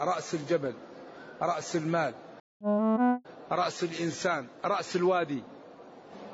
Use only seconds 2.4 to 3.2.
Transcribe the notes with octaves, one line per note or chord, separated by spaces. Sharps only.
G#3
A3
B3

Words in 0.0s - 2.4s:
رأس الجبل رأس المال